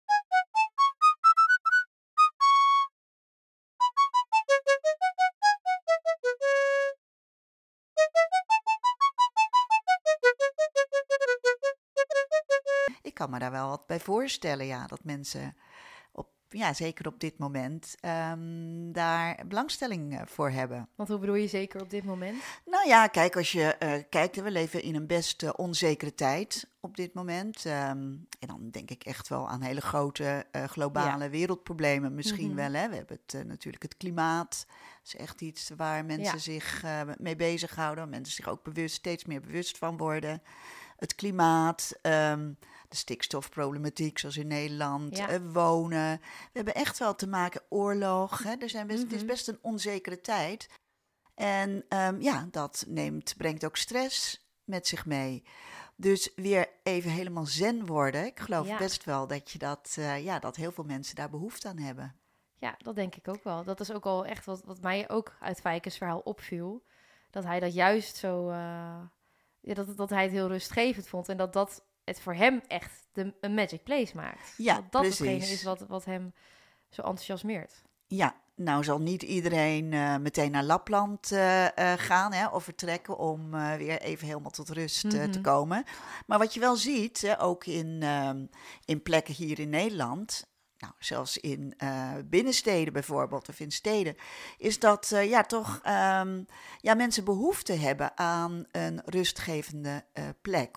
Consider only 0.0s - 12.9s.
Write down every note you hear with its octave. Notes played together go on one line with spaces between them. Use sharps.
G#5
F#5
A5
C#6
D#6
E6
E6
F#6
E6
F#6
D#6
C#6
B5
C#6
B5
A5
C#5
C#5
D#5
F#5
F#5
G#5
F#5
E5
E5
B4
C#5
D#5
E5
F#5
A5
A5
B5
C#6
B5
A5
B5
A5
F#5
D#5
B4
C#5
D#5
C#5
C#5
C#5
C#5
B4
B4
C#5
C#5
D#5
C#5
D#5
C#5
C#5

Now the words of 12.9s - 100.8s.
Ik kan me daar wel wat bij voorstellen, ja, dat mensen, ja, zeker op dit moment, ehm, daar belangstelling eh, voor hebben. Want hoe bedoel je zeker op dit moment? Nou ja, kijk, als je eh, kijkt, we leven in een best eh, onzekere tijd op dit moment. Ehm, en dan denk ik echt wel aan hele grote globale wereldproblemen misschien Mhm. wel. Hè? We hebben het, natuurlijk het klimaat. Dat is echt iets waar mensen Ja. zich mee bezighouden. Mensen zich ook bewust, steeds meer bewust van worden. Het klimaat, ehm, de stikstofproblematiek zoals in Nederland, Ja. eh, wonen. We hebben echt wel te maken oorlog. Hè? Er zijn best, Het is Mhm. best een onzekere tijd. En ehm, ja, dat neemt, brengt ook stress met zich mee. Dus weer even helemaal zen worden. Ik geloof Ja. best wel dat, je dat, eh, ja, dat heel veel mensen daar behoefte aan hebben. Ja, dat denk ik ook wel. Dat is ook al echt wat, wat mij ook uit Fijkes verhaal opviel. Dat hij dat juist zo... eh, ja, dat, dat hij het heel rustgevend vond. En dat dat het voor hem echt de, een magic place maakt. Ja, dat dat hetgene precies. is wat, wat hem zo enthousiasmeert. Ja, nou zal niet iedereen eh, meteen naar Lapland eh, eh, gaan hè, of vertrekken om weer even helemaal tot rust te Mhm. komen. Maar wat je wel ziet, hè, ook in, ehm, in plekken hier in Nederland, nou, zelfs in eh, binnensteden bijvoorbeeld of in steden, is dat eh, ja, toch ehm, ja, mensen behoefte hebben aan een rustgevende eh, plek.